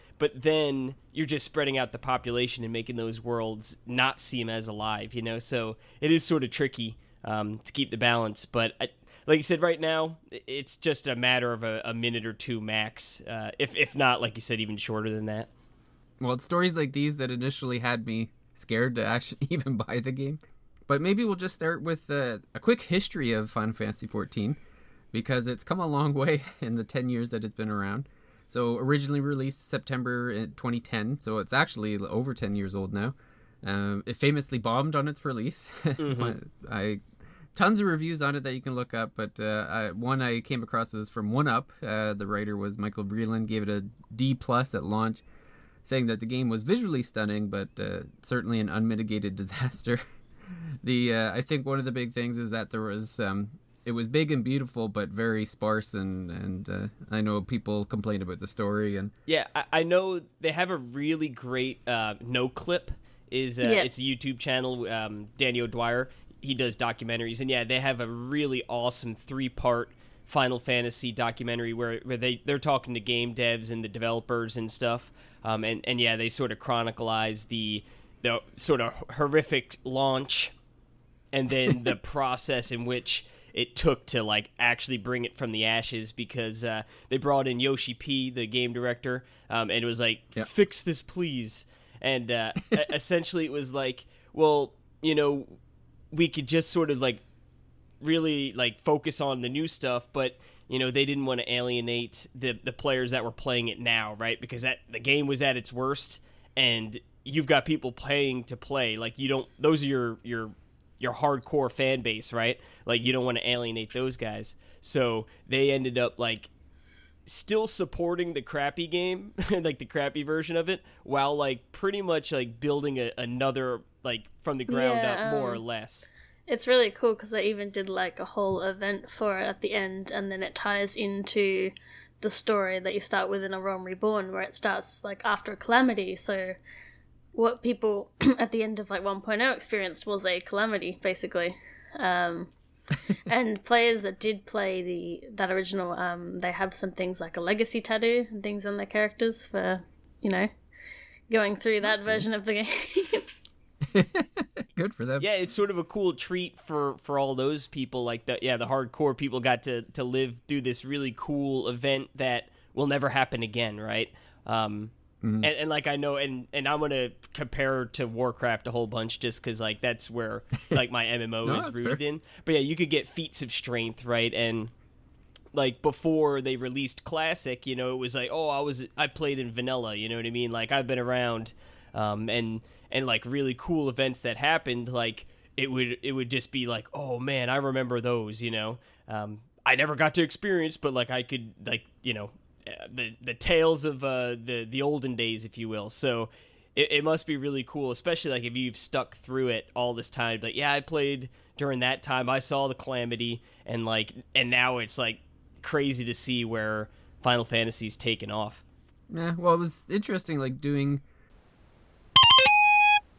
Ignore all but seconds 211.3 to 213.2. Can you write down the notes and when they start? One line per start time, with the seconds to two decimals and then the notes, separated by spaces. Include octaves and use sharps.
212.16 C6
212.24 A#5
212.31 C6
212.38 C5
212.46 G#5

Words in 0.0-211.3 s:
but then you're just spreading out the population and making those worlds not seem as alive you know so it is sort of tricky um, to keep the balance but I, like you said right now it's just a matter of a, a minute or two max uh, if, if not like you said even shorter than that Well, it's stories like these that initially had me scared to actually even buy the game. But maybe we'll just start with uh, a quick history of Final Fantasy XIV because it's come a long way in the 10 years that it's been around. So, originally released September 2010, so it's actually over 10 years old now. Um, it famously bombed on its release. I tons of reviews on it that you can look up, but uh, I, one I came across was from One Up. Uh, the writer was Michael Vreeland, gave it a D plus at launch saying that the game was visually stunning, but uh, certainly an unmitigated disaster. the uh, I think one of the big things is that there was um, it was big and beautiful, but very sparse, and and uh, I know people complained about the story and Yeah, I, I know they have a really great uh, Noclip. Is uh, Yeah. it's a YouTube channel. Um, Danny O'Dwyer he does documentaries, and yeah, they have a really awesome three part Final Fantasy documentary where, where they they're talking to game devs and the developers and stuff. Um, and and yeah, they sort of chronicleize the the sort of horrific launch and then the process in which it took to like actually bring it from the ashes because uh, they brought in Yoshi P, the game director, um, and it was like, Yep. "Fix this, please." And uh, essentially, it was like, well, you know, we could just sort of like really like focus on the new stuff, but you know they didn't want to alienate the the players that were playing it now, right? Because that the game was at its worst, and you've got people paying to play. Like you don't; those are your your your hardcore fan base, right? Like you don't want to alienate those guys. So they ended up like still supporting the crappy game, like the crappy version of it, while like pretty much like building a, another like from the ground Yeah, up more or um, less. It's really cool because they even did like a whole event for it at the end, and then it ties into the story that you start with in A Realm Reborn, where it starts like after a calamity. So, what people at the end of like 1.0 experienced was a calamity, basically. Um, and players that did play the that original, um, they have some things like a legacy tattoo and things on their characters for you know going through that version of the game. good for them. yeah, it's sort of a cool treat for for all those people. Like the yeah, the hardcore people got to to live through this really cool event that will never happen again, right? Um, Mm-hmm. and, and like I know, and and I'm gonna compare to Warcraft a whole bunch just because like that's where like my MMO No, is rooted fair. in. But yeah, you could get feats of strength, right? And like before they released classic you know it was like oh i was i played in vanilla you know what i mean like i've been around um and and like really cool events that happened like it would it would just be like oh man i remember those you know? Um i never got to experience but like i could like you know uh, the the tales of uh the the olden days if you will. So it, it must be really cool especially like if you've stuck through it all this time. But yeah i played during that time i saw the calamity and like and now it's like crazy to see where final fantasy's taken off. Yeah, well, it was interesting, like doing